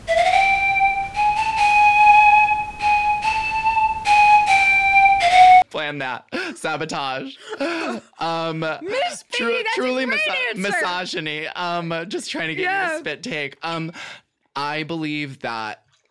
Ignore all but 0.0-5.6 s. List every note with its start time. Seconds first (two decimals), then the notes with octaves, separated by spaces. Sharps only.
0.08 E5
0.17 F5
0.24 F#5
0.32 G5
1.15 G#5
1.36 A5
1.57 G#5
2.81 G#5
3.23 A5
4.06 G#5
4.47 G5
5.21 F5
5.30 F#5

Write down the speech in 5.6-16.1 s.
plan that sabotage. Um, Miss Piggy, tru- that's truly a great misa- answer. misogyny. Um, just trying to get you Yeah. to spit take. Um, I believe that